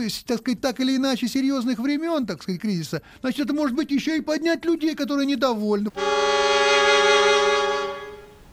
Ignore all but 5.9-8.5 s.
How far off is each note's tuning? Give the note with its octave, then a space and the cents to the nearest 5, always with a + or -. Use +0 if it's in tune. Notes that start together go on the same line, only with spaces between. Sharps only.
G3 +20 C#4 +35 G#4 +0